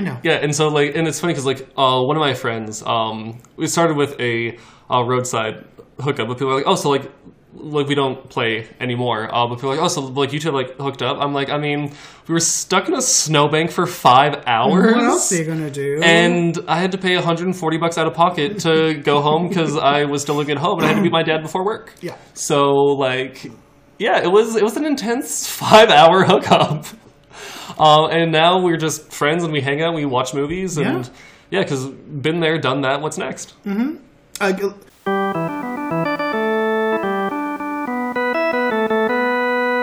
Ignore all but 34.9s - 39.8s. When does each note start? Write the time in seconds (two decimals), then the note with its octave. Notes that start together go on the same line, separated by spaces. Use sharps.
35.06 G3 G4
35.35 E3 E4
35.49 D4
35.63 B3
35.77 D4
35.91 E3 E4
36.05 D4 D5
36.19 D4 D5
36.33 A3 A4
36.92 E4
37.03 G3 G4
37.31 D4
37.60 D4
37.87 B3
38.16 B3 B4
38.34 E4 E5
38.53 B3 B4
38.71 A3 A4
38.90 A3 A4
39.09 B3 B4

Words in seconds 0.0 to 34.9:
know Yeah, and so like, and it's funny because like, uh, one of my friends, um, we started with a uh, roadside hookup, but people are like, oh, so like, like we don't play anymore. Uh, but people are like, oh, so like you two like hooked up. I'm like, I mean, we were stuck in a snowbank for five hours. what else are you gonna do And I had to pay 140 bucks out of pocket to go home because I was still living at home and I had to be my dad before work. Yeah. So like, yeah, it was it was an intense five hour hookup. Uh, and now we're just friends and we hang out, we watch movies, and Yeah. yeah, because been there, done that. What's next? uh,